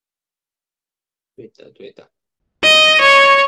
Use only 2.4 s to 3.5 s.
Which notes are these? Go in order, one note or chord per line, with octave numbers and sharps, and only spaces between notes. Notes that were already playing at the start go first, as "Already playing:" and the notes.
D#5
C#5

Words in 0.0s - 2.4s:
对的，对的。